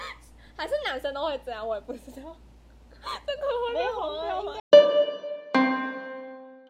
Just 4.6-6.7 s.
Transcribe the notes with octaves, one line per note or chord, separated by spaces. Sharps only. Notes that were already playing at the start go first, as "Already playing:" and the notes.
D5
C4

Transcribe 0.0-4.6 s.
还是男生都会这样？我也不知道。这个会变黄标吗？